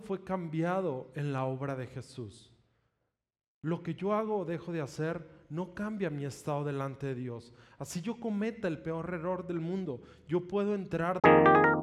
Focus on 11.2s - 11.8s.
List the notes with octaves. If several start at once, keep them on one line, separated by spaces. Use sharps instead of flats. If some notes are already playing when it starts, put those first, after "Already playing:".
F2 D#3 A#3 G#4
G4
G#4
A#4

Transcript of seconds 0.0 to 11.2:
fue cambiado en la obra de Jesús. Lo que yo hago o dejo de hacer no cambia mi estado delante de Dios. Así yo cometa el peor error del mundo, yo puedo entrar